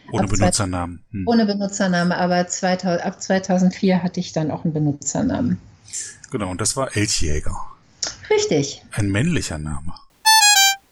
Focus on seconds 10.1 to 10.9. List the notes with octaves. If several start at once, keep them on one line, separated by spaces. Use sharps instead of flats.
A5
G#5
G5